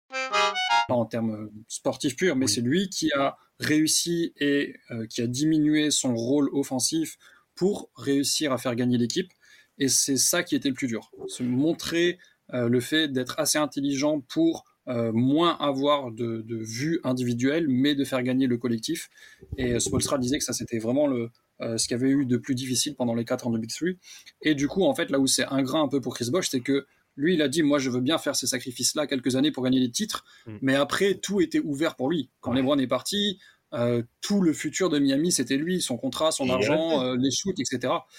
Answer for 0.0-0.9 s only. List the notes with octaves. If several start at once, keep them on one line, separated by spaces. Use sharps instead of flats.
C4
G3 G#4 D#5
F#5
F5 G#5 A#5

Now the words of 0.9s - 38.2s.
pas en termes euh, sportifs purs, mais Oui. c'est lui qui a réussi et euh, qui a diminué son rôle offensif pour réussir à faire gagner l'équipe. Et c'est ça qui était le plus dur. Se montrer euh, le fait d'être assez intelligent pour euh, moins avoir de, de vue individuelle, mais de faire gagner le collectif. Et Spolstra disait que ça, c'était vraiment le, euh, ce qu'il y avait eu de plus difficile pendant les quatre ans de Big Three. Et du coup, en fait, là où c'est ingrat un peu pour Chris Bosh, c'est que lui, il a dit, moi, je veux bien faire ces sacrifices-là quelques années pour gagner les titres, Mm. mais après, tout était ouvert pour lui. Quand Ouais. LeBron est parti, euh, tout le futur de Miami, c'était lui, son contrat, son Et argent, euh, les shoots, etc.